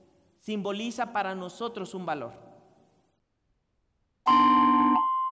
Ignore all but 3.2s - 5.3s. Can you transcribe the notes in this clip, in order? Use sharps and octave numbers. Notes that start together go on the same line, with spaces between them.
B3 D4 D#4 C6